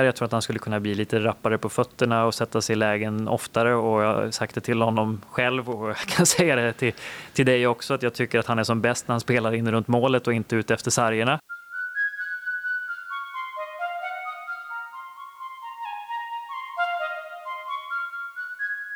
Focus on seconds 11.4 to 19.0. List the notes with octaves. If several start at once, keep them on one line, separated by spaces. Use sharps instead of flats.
F6
F#6
G#6
F#6
F#6
F#6
F6
C#6
C6
D#5
F5
F#5
D#6
F6
A#5
C6
C#6
C6
A#5
A#5
G#5
A#5
A#5
C#6
C6
F5
D#5
C6
C#6
F6
F#6
G#6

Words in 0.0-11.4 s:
Jag tror att han skulle kunna bli lite rappare på fötterna och sätta sig i lägen oftare. Och jag har sagt det till honom själv och jag kan säga det till, till dig också att jag tycker att han är som bäst när han spelar in runt målet och inte ute efter sargerna.